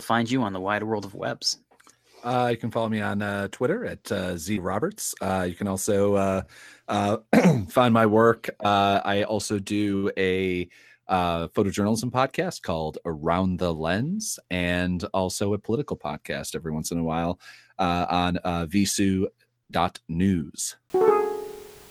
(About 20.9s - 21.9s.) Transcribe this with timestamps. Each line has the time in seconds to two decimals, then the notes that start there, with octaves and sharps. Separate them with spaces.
20.94 F#4
21.01 A4
21.08 G#4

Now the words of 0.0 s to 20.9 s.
find you on the wide world of webs? Uh, you can follow me on uh, Twitter at uh, Z Roberts. Uh, you can also uh, uh, find my work. Uh, I also do a uh, photojournalism podcast called Around the Lens, and also a political podcast every once in a while uh, on uh, visu.news.